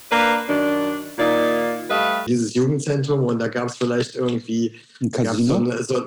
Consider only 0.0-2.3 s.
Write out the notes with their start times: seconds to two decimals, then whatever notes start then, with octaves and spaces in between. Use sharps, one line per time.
0.11 A#3 D4 B4
0.48 F#2 D#3 D4
1.18 A#2 D#3 A#3 D#4 D5
1.90 G3 A3 B4 D#5 F5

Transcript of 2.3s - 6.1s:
dieses Jugendzentrum und da gab es vielleicht irgendwie ein Casino? So, eine, so,